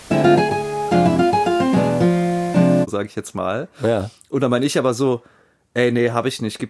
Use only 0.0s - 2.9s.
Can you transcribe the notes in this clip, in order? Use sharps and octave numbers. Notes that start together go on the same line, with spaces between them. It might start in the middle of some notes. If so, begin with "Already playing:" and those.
D2 D3 G#3 C4 E4 E5
F4 F5
G#4 G#5
G#4 G#5
F2 C3 G#3 D4 F4 F5
E4 E5
F4 F5
G#4 G#5
F4 F5
C4 C5
E2 B2 G#3 B3 D4 G#4
F3 F4
C3 F3 G#3 D4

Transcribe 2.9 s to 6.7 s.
sag ich jetzt mal. Ja. Und dann meine ich aber so, ey, nee, habe ich nicht, gib